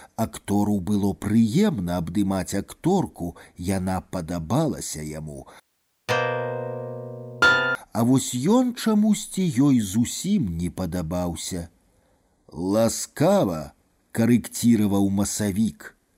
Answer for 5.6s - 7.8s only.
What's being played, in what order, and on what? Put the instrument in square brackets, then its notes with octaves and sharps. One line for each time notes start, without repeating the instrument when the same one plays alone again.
[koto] B2 A#3 C5
[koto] C3 B3 A5 [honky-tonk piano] F6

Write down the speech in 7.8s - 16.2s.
а вось ён чамусьці ёй зусім не падабаўся. Ласкава карэкціраваў масавік.